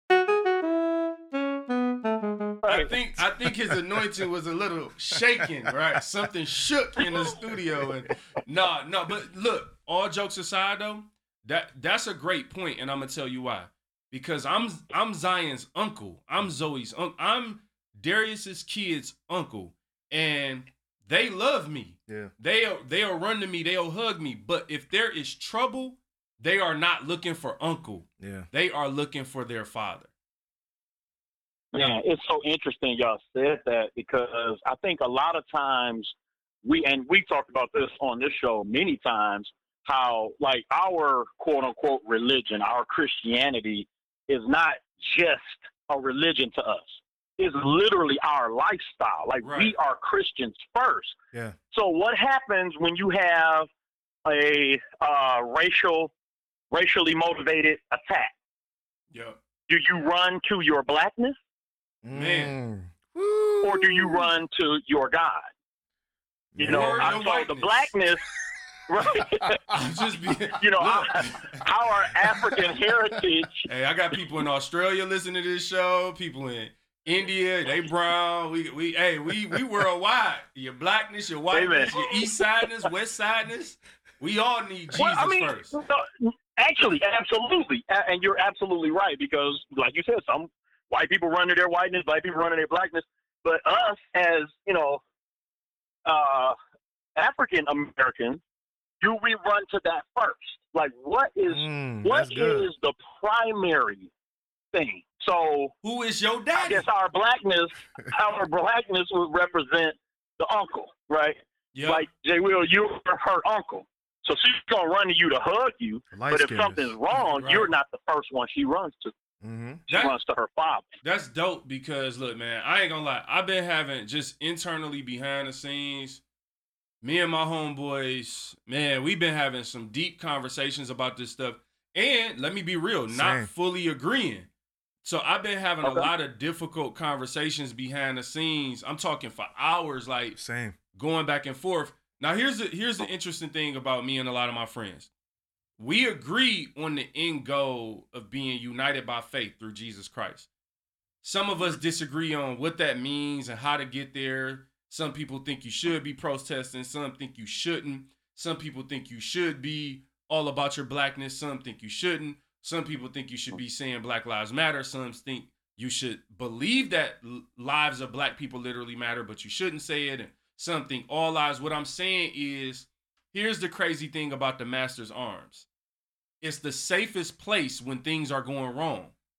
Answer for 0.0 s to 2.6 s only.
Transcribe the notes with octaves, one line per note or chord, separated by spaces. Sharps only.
F#4
G#4
F#4
E4
C#4
B3
A3
G#3
G#3